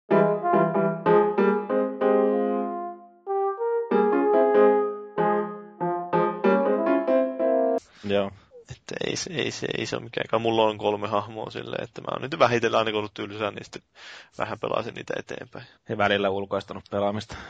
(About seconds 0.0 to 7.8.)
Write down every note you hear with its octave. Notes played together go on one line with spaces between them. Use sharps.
E3 G3 G#3
F4
E3 G3
E3 G3
F3 G#3 G#4
G3 A#3 G#4
G#3 C4
G#3 C4 G4
F4
G4
A#4
G3 A#3 G#4
C#4 F4
G#4
C4 E4
G#3 C4
F3 G#3 G#4
F3 F4
F3 G#3
G3 A#3 C#4
G#3 C4
E4
C#4 F4
C4 E4
A#3 C4 E4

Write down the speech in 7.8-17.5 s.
Joo. Että ei se, ei se, ei se ole mikään. Mulla on kolme hahmoa silleen, että mä oon nyt vähitellen aina ollut tylsää, niin sitten vähän pelasin niitä eteenpäin. Ja välillä ulkoistanut pelaamista.